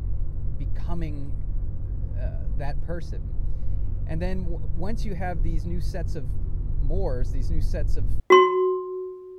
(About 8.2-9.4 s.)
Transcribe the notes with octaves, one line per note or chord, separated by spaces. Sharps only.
F#4 C6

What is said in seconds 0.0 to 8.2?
becoming uh, that person. And then w- once you have these new sets of mores, these new sets of,